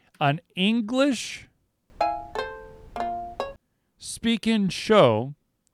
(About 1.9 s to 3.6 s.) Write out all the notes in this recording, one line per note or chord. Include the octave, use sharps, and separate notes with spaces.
E4 F5 G#5
A4 C5
A#3 F4
C#5